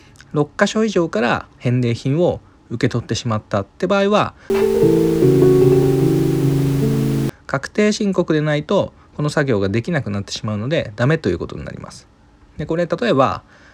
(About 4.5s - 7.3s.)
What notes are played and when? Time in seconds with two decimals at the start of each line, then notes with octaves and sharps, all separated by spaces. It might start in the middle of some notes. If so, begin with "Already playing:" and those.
Already playing: A3 G4
4.62 A4
4.74 A#4
4.81 E3 A4
5.22 C#3 F#4
5.42 F#4
5.61 C#3 G4
5.72 G4
5.82 F#4
6.02 E3
6.41 C#3
6.82 A3